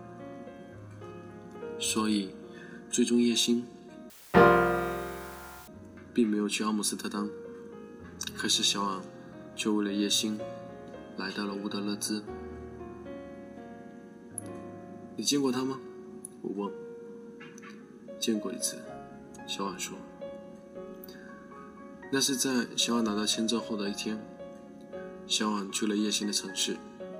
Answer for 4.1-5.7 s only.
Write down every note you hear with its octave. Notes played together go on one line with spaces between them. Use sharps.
C2 F3 G3 A#3 D5 C6